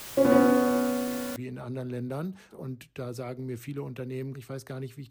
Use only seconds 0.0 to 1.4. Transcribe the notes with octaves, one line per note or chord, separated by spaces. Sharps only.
C#4
B3
C#4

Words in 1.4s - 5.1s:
wie in anderen Ländern. Und da sagen mir viele Unternehmen, ich weiß gar nicht, wie ich